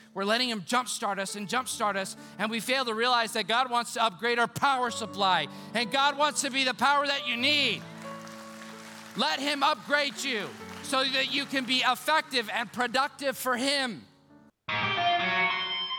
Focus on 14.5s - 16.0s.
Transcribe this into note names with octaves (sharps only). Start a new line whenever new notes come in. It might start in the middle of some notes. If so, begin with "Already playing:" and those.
G#2
G4
F4
F#3
C6